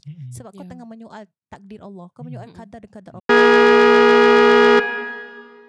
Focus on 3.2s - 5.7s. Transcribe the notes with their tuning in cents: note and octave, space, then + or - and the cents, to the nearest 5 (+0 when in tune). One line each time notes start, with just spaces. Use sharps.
A#3 +40 G#4 +0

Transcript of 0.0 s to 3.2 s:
Mhm. Sebab kau Ya. tengah menyoal takdir Allah. Kau menyoal kadar dan kadar Mm.